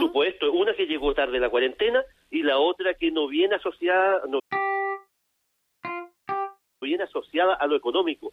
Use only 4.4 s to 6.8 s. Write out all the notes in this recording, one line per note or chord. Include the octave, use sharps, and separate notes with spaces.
G4
F4
G4